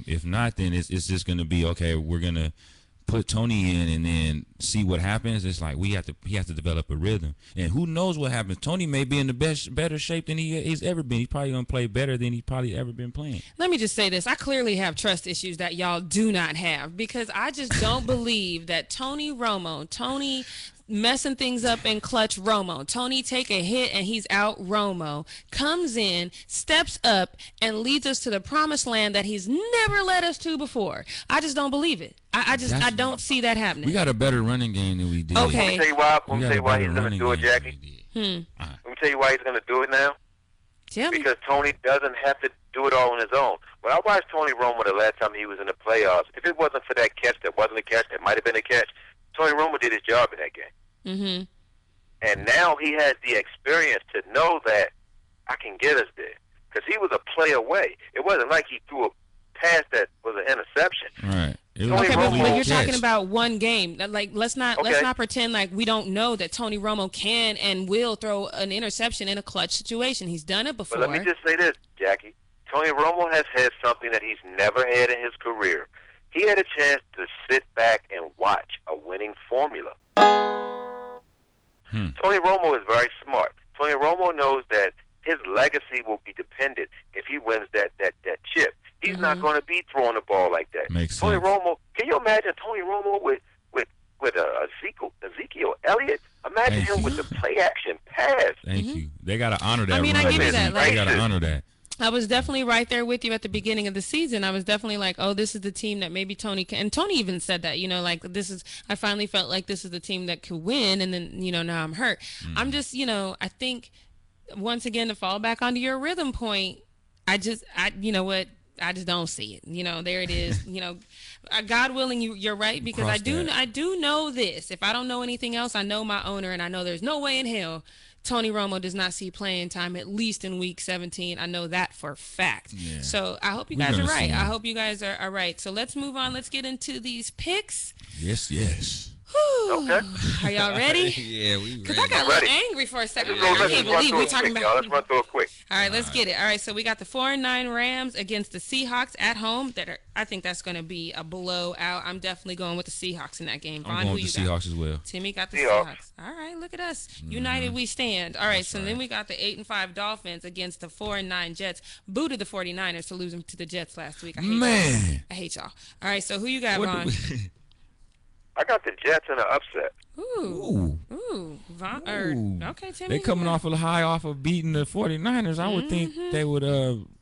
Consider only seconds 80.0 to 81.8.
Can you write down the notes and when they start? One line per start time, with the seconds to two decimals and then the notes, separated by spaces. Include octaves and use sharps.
80.17 G#3 B3 G#4